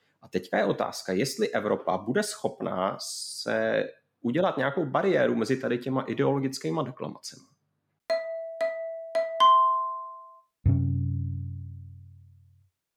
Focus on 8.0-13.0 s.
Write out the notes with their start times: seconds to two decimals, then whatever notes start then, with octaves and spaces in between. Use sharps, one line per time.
8.10 E5
8.61 E5
9.15 E5
9.40 C6
10.65 F#2 C3 C#4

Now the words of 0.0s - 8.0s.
A teďka je otázka, jestli Evropa bude schopná se udělat nějakou bariéru mezi tady těma ideologickými deklamacemi.